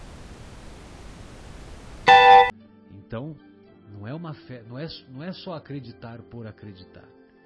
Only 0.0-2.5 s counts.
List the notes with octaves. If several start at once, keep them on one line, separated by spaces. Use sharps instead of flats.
B4 G5 A5